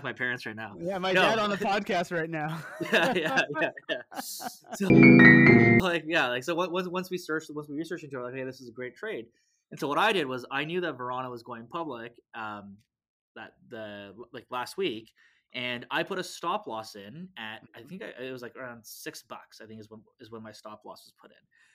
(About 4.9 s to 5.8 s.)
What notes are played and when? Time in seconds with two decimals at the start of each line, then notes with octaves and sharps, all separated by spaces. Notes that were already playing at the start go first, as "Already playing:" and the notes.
Already playing: C#3 E3 G3 B3 D7
5.03 C#7
5.19 A#6
5.25 B6
5.46 A#2 G3 A#3 C7